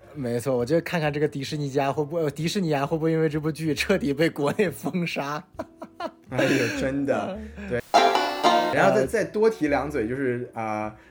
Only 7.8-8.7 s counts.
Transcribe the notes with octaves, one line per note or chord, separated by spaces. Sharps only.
C4 G4 A4 F5 G#5
D4 F#4
F3 A#3 D#4 F4 A#5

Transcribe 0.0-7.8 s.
没错，我就看看这个迪士尼家会不会，迪士尼啊会不会因为这部剧彻底被国内封杀？哎呦，真的对。